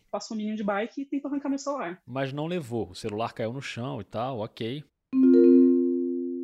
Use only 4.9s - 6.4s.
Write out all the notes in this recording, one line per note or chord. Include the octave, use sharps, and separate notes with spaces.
C4
F4
A#4
C4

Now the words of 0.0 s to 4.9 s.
Passou um menino de bike e tentou arrancar meu celular. Mas não levou. O celular caiu no chão e tal, ok.